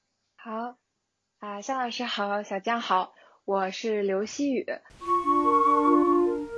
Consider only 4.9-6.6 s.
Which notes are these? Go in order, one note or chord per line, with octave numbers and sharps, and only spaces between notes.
F4 C#6
D4
A#4
D4
F4
D4
A#4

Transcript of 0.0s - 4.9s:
好，啊，向老师好，小江好，我是刘希雨，